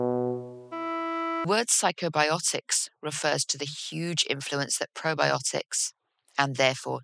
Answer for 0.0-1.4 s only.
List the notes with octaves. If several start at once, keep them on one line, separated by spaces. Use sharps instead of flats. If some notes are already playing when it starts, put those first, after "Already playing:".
Already playing: B2
E4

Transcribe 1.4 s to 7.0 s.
word psychobiotics refers to the huge influence that probiotics, and therefore